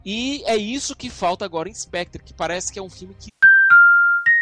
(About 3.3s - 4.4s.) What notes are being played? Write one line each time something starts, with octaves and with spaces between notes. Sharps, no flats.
G6
F6
A#6